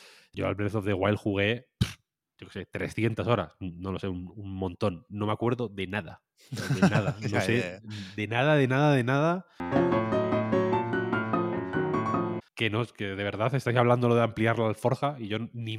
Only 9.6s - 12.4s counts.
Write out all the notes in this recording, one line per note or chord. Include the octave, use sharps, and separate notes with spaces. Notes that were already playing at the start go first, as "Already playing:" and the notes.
Already playing: F2
C3 F3 C#5
A2 C#5
F#3 D#5
A2 D#5
F#3 C#5
A#2 A5
F#3 F#6
A2 F6
F3 D#6
F#2
D#3 F#3 F#6
A2 C#6
C#6
F3 D#6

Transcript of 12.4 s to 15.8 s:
Que, no, que de verdad estáis hablando lo de ampliar la alforja y yo ni